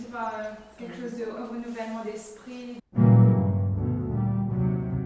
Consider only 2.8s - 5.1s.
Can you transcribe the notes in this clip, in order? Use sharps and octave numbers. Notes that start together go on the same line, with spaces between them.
A#2 C#3 E3 F#3 G3 A#3
G2
D2 B2
A#2 G3
D#2 C3 F#3